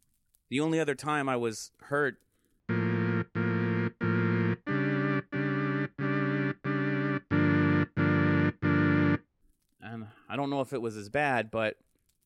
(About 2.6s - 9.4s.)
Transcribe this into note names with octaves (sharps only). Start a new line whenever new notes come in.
A2 F3 A#3
A2 F3 A#3
A2 F3 A#3
C#3 G3 D4
C#3 G3 D4
C#3 G3 D4
C#3 G3 D4
G2 D3 F3 A#3 D4
G2 D3 F3 A#3 D4
G2 D3 F3 A#3 D4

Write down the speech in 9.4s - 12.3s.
and I don't know if it was as bad, but